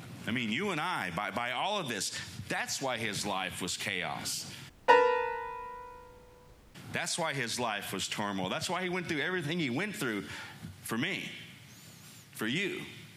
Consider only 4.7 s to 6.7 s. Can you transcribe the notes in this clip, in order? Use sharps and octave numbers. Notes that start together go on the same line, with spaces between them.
A#4 B4 A5 A#5